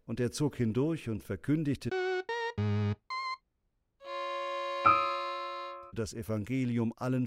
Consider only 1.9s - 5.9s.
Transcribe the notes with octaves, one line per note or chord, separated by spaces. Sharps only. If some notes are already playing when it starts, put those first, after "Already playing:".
F#4
A#4
G#2
C6
F4 C#5
D#6 E6 D7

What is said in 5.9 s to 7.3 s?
das Evangelium allen